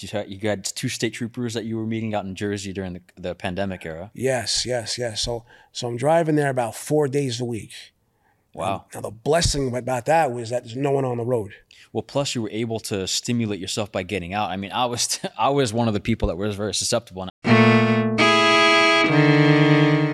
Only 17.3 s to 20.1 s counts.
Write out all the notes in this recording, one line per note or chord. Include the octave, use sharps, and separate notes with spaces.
A#2 A3
E4 G#4
D3 D#3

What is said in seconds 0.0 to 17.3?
You had, you had two state troopers that you were meeting out in Jersey during the, the pandemic era. Yes, yes, yes. So, so I'm driving there about four days a week. Wow. Now the blessing about that was that there's no one on the road. Well, plus you were able to stimulate yourself by getting out. I mean, I was I was one of the people that was very susceptible, and